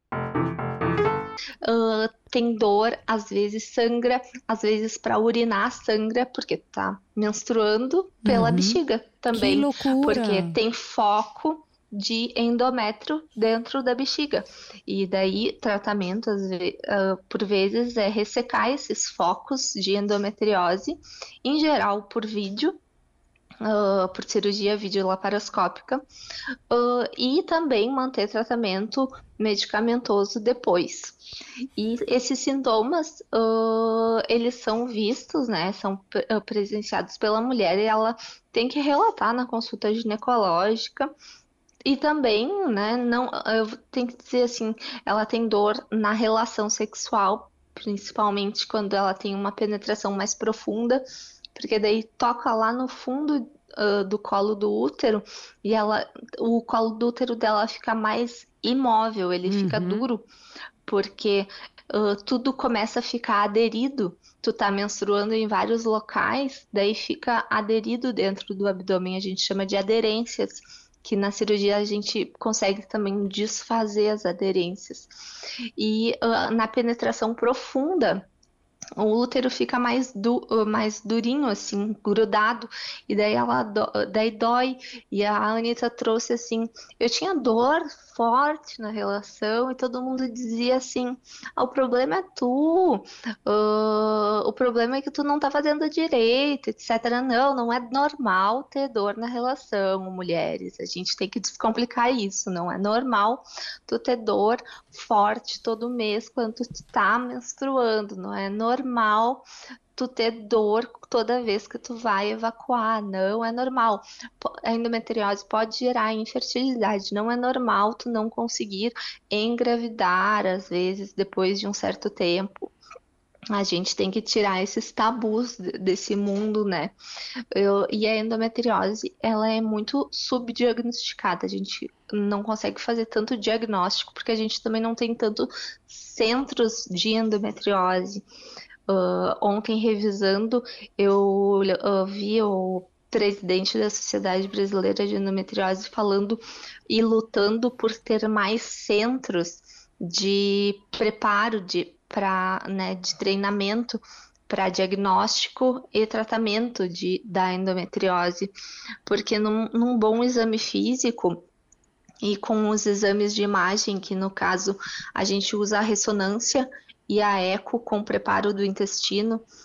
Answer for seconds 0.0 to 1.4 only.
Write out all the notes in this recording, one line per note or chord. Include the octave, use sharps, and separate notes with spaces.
F1
F2 C3 E3
F1
F2 C3 E3
G#4
G1 A4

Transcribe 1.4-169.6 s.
Uh, tem dor, às vezes sangra, às vezes para urinar sangra, porque tá menstruando pela uhum. bexiga também. Que loucura. Porque tem foco de endométrio dentro da bexiga. E daí, tratamento, uh, por vezes, é ressecar esses focos de endometriose, em geral por vídeo, Uh, por cirurgia videolaparoscópica uh, e também manter tratamento medicamentoso depois. E esses sintomas, uh, eles são vistos, né, são presenciados pela mulher e ela tem que relatar na consulta ginecológica e também, né, não, eu tenho que dizer assim, ela tem dor na relação sexual, principalmente quando ela tem uma penetração mais profunda, porque daí toca lá no fundo uh, do colo do útero e ela, o colo do útero dela fica mais imóvel, ele uhum. fica duro, porque uh, tudo começa a ficar aderido. Tu tá menstruando em vários locais, daí fica aderido dentro do abdômen, a gente chama de aderências que na cirurgia a gente consegue também desfazer as aderências. E uh, na penetração profunda, o útero fica mais, du, mais durinho, assim, grudado, e daí ela do, daí dói. E a Anitta trouxe assim: eu tinha dor forte na relação, e todo mundo dizia assim: ah, o problema é tu, uh, o problema é que tu não tá fazendo direito, etc. Não, não é normal ter dor na relação, mulheres. A gente tem que descomplicar isso, não é normal tu ter dor forte todo mês quando tu tá menstruando, não é normal tu ter dor toda vez que tu vai evacuar, não é normal. A endometriose pode gerar infertilidade, não é normal tu não conseguir engravidar às vezes depois de um certo tempo. A gente tem que tirar esses tabus desse mundo, né? Eu, e a endometriose, ela é muito subdiagnosticada. A gente não consegue fazer tanto diagnóstico porque a gente também não tem tanto centros de endometriose. Uh, ontem, revisando, eu uh, vi o presidente da Sociedade Brasileira de Endometriose falando e lutando por ter mais centros de preparo de, pra, né, de treinamento para diagnóstico e tratamento de, da endometriose, porque num, num bom exame físico e com os exames de imagem, que no caso a gente usa a ressonância e a eco com preparo do intestino